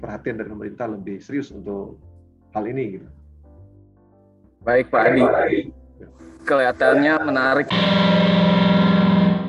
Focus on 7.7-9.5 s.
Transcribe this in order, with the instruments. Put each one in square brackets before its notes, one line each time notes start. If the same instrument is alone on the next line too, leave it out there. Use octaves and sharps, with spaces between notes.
[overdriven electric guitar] F2 G3